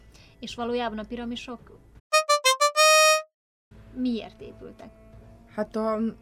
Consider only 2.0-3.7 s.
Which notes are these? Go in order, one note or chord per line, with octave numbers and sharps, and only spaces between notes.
D#5
D5
C5
D5
D#5